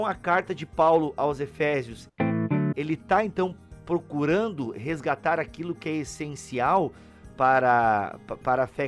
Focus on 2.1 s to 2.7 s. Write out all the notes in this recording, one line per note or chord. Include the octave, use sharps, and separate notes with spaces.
A2 E3 A3 C4
D3 F#3 A3 D4